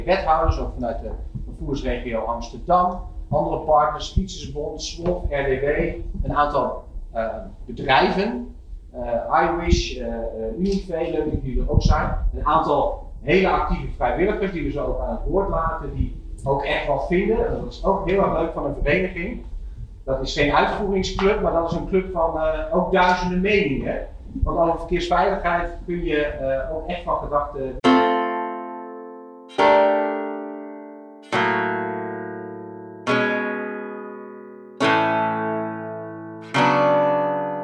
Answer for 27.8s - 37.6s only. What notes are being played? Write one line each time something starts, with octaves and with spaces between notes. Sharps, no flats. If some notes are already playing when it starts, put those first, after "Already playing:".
A3 C4 F4 A4
A3 D4 G4 A#4
A2 F#3 A#3
B2 G#3 C#4
A2 E3 A3 C#4
C#3 F#3 B3 D4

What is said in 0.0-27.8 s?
wethouders, ook vanuit de vervoersregio Amsterdam. Andere partners, Fietsersbond, SWOF, RDW, een aantal bedrijven, uh, iWish, uh, Unive, leuk jullie er ook zijn. Een aantal hele actieve vrijwilligers die we zo ook aan het woord laten, die ook echt wat vinden. En dat is ook heel erg leuk van een vereniging. Dat is geen uitvoeringsclub, maar dat is een club van ook duizenden meningen. Want over verkeersveiligheid kun je ook echt van gedachten